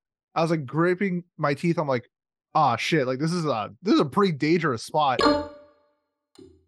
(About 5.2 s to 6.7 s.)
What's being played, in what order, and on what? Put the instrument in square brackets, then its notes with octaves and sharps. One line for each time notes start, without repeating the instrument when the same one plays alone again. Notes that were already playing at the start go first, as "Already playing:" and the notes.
[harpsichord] D4 A#4 C#5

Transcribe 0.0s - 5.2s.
I was like gripping my teeth. I'm like, ah, shit. Like this is a this is a pretty dangerous spot.